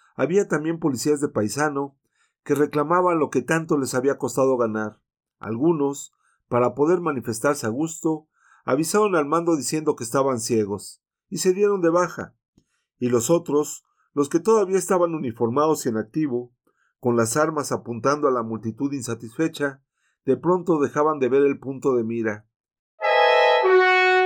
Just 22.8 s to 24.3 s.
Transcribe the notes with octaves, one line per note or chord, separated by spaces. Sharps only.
A4 B4 C5 D#5 E5 G#5
F#4